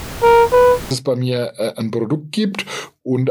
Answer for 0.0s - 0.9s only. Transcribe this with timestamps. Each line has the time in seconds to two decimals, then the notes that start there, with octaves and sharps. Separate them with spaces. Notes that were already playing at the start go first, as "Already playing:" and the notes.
0.23 A#4
0.52 B4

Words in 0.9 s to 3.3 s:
es bei mir äh, ein Produkt gibt und